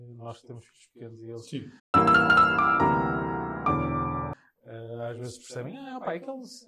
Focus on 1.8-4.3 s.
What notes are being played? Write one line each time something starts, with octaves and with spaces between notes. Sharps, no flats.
A1 G2 E3 A#3 E6
E6
F6
F6
E6
D6
D2 C3 E3 G3 A#3 A#5
E1 E2 D3 D6